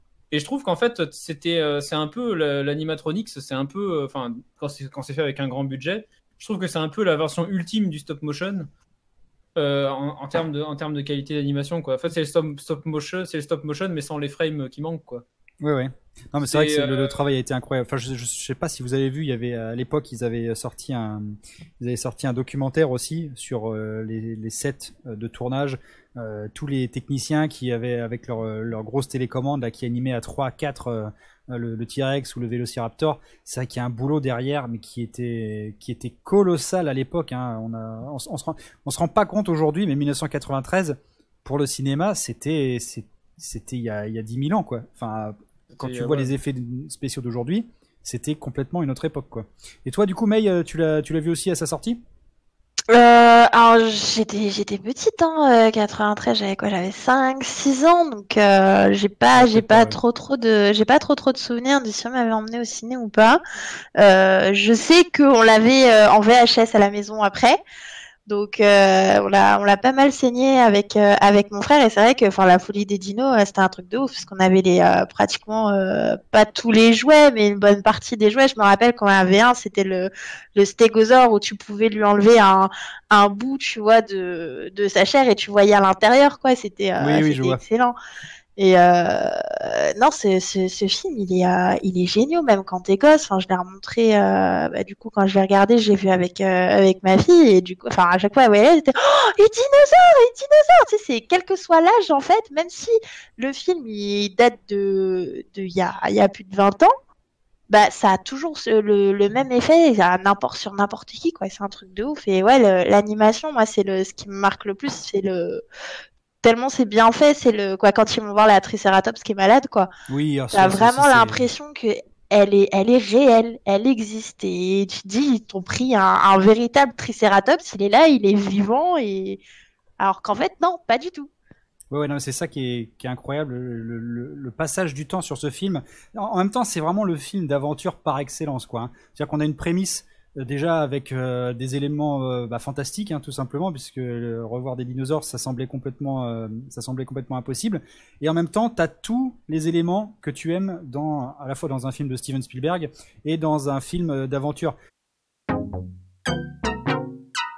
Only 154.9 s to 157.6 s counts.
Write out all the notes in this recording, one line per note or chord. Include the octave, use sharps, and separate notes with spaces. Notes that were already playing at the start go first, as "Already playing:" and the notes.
F2 G#2 D3 G#3 C4
F#2
D2 F3 B3 F#5 G6
C2 A3 B3 A#5 E6
B2 D3 B3 C4 F#4 A#4
A#5 B5 D#6 E6 F#6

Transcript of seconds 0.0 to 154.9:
Et je trouve qu'en fait, c'était, c'est un peu la- l'animatronics, c'est un peu, enfin, quand c'est quand c'est fait avec un grand budget, je trouve que c'est un peu la version ultime du stop motion euh, en, en termes de, en termes de qualité d'animation, quoi. En fait, c'est le stop, stop motion, c'est le stop motion, mais sans les frames qui manquent, quoi. Oui, oui. Non, mais c'est vrai que le, euh, le travail a été incroyable. Enfin, je, je sais pas si vous avez vu, il y avait à l'époque, ils avaient sorti un, ils avaient sorti un documentaire aussi sur euh, les, les sets euh, de tournage, euh, tous les techniciens qui avaient avec leur, leur grosse télécommande là, qui animaient à 3 4 euh, le, le T-Rex ou le Vélociraptor. C'est vrai qu'il y a un boulot derrière, mais qui était qui était colossal à l'époque. Hein. On a, on, se- on se rend, on se rend pas compte aujourd'hui, mais 1993 pour le cinéma, c'était c'était il y a il y a 10 000 ans quoi. Enfin quand tu euh, vois ouais. les effets spéciaux d'aujourd'hui, c'était complètement une autre époque, quoi. Et toi, du coup, May, euh, tu l'as, tu l'as vu aussi à sa sortie? Euh, alors j'étais j'étais petite hein, euh, 93 j'avais quoi j'avais 5 6 ans donc euh, j'ai pas j'ai pas trop trop de j'ai pas trop trop de souvenirs de si on m'avait emmené au ciné ou pas. Euh, je sais qu'on l'avait en VHS à la maison après. Donc euh, on l'a on l'a pas mal saigné avec euh, avec mon frère. Et c'est vrai que enfin la folie des dinos euh, c'était un truc de ouf parce qu'on avait les euh, pratiquement euh, pas tous les jouets mais une bonne partie des jouets. Je me rappelle quand on avait un c'était le le stégosaure où tu pouvais lui enlever un un bout tu vois de de sa chair et tu voyais à l'intérieur quoi. C'était euh, Oui, oui, vois. Et euh, non, c'est ce, ce film, il est, euh, il est génial même quand t'es gosse. Enfin, je l'ai remontré. Euh, bah, du coup, quand je l'ai regardé, j'ai vu avec euh, avec ma fille et du coup, enfin à chaque fois, ouais, elle était oh, les dinosaures, les dinosaures. Tu sais, c'est quel que soit l'âge en fait, même si le film il date de de y a y a plus de 20 ans. Bah, ça a toujours ce- le, le même effet à n'importe sur n'importe qui quoi. C'est un truc de ouf. Et ouais, l'animation, moi, c'est le ce qui me marque le plus, c'est le tellement c'est bien fait, c'est le quoi quand ils vont voir la Triceratops qui est malade quoi. Oui, alors, T'as vraiment l'impression que elle est elle est réelle, elle existe et tu te dis ils t'ont pris un, un véritable Triceratops, il est là, il est vivant et alors qu'en fait non, pas du tout. Ouais, ouais, non, c'est ça qui est, qui est incroyable, le, le- le passage du temps sur ce film. En, en même temps, c'est vraiment le film d'aventure par excellence, quoi. hein. C'est-à-dire qu'on a une prémisse déjà avec euh, des éléments euh, bah, fantastiques, hein, tout simplement, puisque euh, revoir des dinosaures, ça semblait complètement, euh, impossible. Et en même temps, t'as tous les éléments que tu aimes à la fois dans un film de Steven Spielberg et dans un film euh, d'aventure.